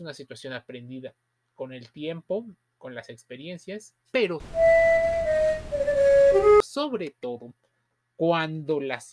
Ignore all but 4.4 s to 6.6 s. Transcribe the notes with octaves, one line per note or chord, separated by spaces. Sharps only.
E5
E5
D#5
D5
C#5
D5
C#5
G4
G#4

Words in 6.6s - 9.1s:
sobre todo cuando las